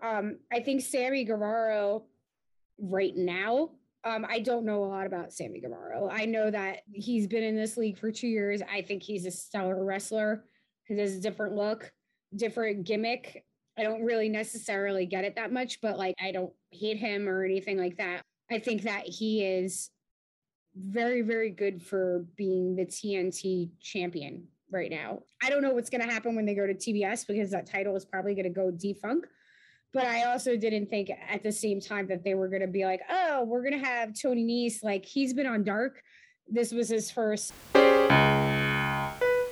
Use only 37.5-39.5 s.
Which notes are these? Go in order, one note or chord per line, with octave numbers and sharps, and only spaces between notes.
C#4 G4 G#4 C5 D5
C#2
B4